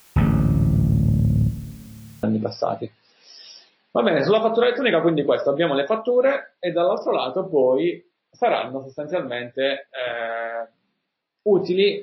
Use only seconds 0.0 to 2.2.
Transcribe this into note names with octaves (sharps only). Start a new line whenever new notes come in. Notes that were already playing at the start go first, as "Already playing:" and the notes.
D1 A1 G#2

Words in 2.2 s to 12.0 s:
anni passati. Va bene, sulla fattura elettronica quindi questo, abbiamo le fatture e dall'altro lato poi saranno sostanzialmente eh, utili